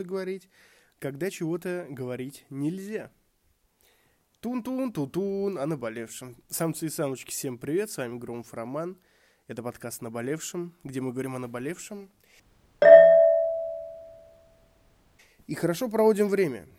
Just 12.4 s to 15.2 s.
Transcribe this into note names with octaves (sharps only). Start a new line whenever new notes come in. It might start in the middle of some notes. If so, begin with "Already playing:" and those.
D5 E5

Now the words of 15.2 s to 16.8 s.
И хорошо проводим время.